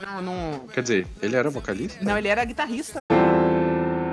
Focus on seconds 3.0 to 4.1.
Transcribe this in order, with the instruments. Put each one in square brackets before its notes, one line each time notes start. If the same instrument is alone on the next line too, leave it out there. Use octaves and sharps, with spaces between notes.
[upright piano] E2 E3 G3 C4 F4 A4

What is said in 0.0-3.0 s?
no, no- Quer dizer, ele era vocalista? Não, ele era guitarrista,